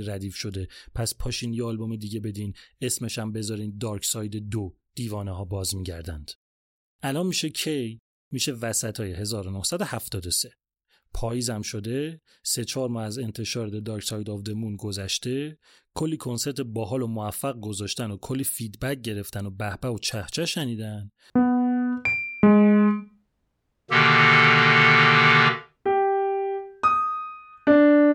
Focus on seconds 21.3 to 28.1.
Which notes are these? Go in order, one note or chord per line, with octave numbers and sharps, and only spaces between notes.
B3
D7
G#3
B2 D3 D#3 A#3 G4 A4
G4
D#6
D4